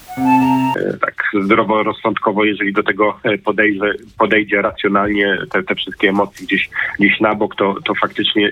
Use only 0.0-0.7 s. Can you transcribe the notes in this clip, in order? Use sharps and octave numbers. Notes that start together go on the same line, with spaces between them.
F#5
C3
A5
C3 A#5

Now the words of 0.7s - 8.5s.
tak zdroworozsądkowo, jeżeli do tego podejdzie, podejdzie racjonalnie, te, te wszystkie emocje gdzieś, gdzieś na bok, to, to faktycznie,